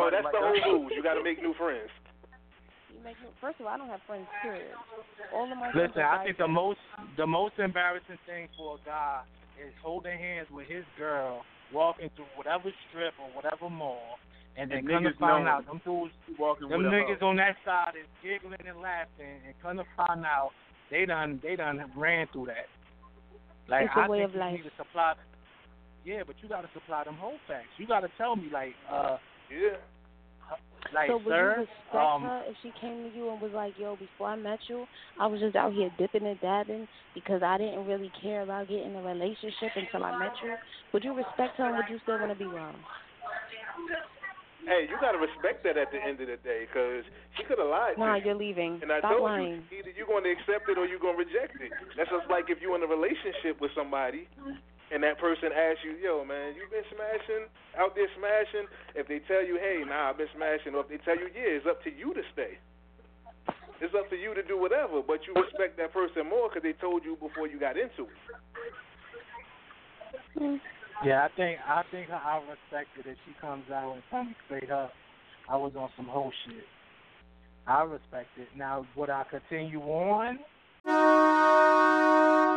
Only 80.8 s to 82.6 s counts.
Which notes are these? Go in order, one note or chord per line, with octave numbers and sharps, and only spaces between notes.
D#4 F#4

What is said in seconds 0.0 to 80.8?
No, that's like the whole us. rules. You got to make new friends. You make new. First of all, I don't have friends. Period. All of my friends Listen, are I think the most the most embarrassing thing for a guy is holding hands with his girl, walking through whatever strip or whatever mall, and then And come to find out them dudes, walking them with niggas on that side is giggling and laughing, and come to find out they done they done ran through that. Like It's a I way think of you life. need to supply. Yeah, but you got to supply them whole facts. You got to tell me like, uh, Yeah. like so would sir, you respect um, her if she came to you and was like, "Yo, before I met you, I was just out here dipping and dabbing because I didn't really care about getting a relationship until I met you"? Would you respect her and would you still want to be wrong? Hey, you got to respect that at the end of the day, because she could have lied. Nah, to you. you're leaving. And I Stop told lying. you, either you're going to accept it or you're going to reject it. That's just like if you're in a relationship with somebody and that person asks you, yo, man, you been smashing, out there smashing. If they tell you, hey, nah, I've been smashing, or if they tell you, yeah, it's up to you to stay. It's up to you to do whatever, but you respect that person more because they told you before you got into it. Mm. Yeah, I think I think I respect it if she comes out and tells me straight up I was on some whole shit. I respect it. Now, would I continue on?